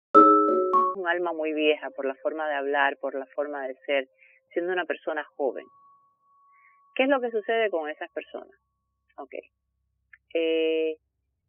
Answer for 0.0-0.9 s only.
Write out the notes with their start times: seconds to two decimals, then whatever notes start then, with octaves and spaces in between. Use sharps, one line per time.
0.15 D#4 G#4 C#5 E6
0.48 F#4 C#5
0.73 C#6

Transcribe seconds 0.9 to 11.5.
un alma muy vieja por la forma de hablar, por la forma de ser, siendo una persona joven. ¿Qué es lo que sucede con esas personas? Ok. Eh,